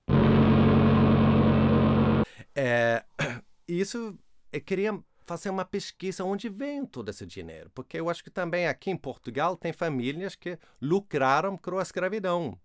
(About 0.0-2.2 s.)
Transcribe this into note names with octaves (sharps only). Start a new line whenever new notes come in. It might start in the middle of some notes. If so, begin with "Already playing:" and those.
F#1 D2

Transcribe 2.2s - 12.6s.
É, isso, eu queria fazer uma pesquisa onde vem todo esse dinheiro, porque eu acho que também aqui em Portugal tem famílias que lucraram com a escravidão.